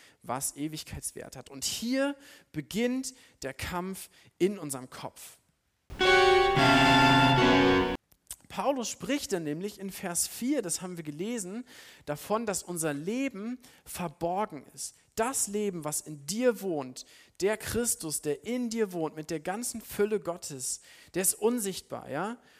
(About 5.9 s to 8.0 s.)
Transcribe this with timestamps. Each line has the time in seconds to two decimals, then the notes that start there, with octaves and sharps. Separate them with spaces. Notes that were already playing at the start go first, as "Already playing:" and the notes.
6.01 F#4 G4 C#5
6.56 C3 C#4 E5 F5 A5
7.38 B3 C#4 F#4